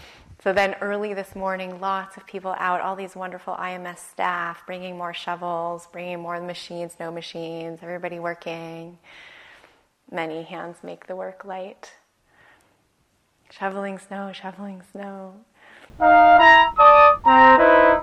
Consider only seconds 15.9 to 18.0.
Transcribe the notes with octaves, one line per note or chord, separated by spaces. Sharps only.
D#4 F5
E4 A#5
D5 A5 D#6
C4 A#5
D#4 E4 B4 C5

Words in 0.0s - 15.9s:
So then early this morning, lots of people out, all these wonderful IMS staff bringing more shovels, bringing more machines, no machines, everybody working. Many hands make the work light. Shoveling snow, shoveling snow.